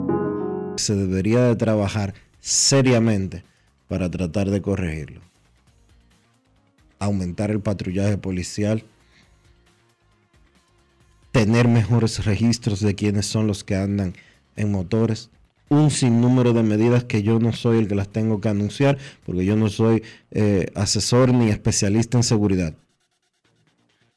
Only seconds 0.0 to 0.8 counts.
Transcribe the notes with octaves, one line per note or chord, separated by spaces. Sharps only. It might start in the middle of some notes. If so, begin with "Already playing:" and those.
Already playing: F#2 C#3 B3
G#3
D#4
F#3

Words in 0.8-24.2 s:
se debería de trabajar seriamente para tratar de corregirlo. Aumentar el patrullaje policial, tener mejores registros de quiénes son los que andan en motores, un sinnúmero de medidas que yo no soy el que las tengo que anunciar, porque yo no soy eh, asesor ni especialista en seguridad.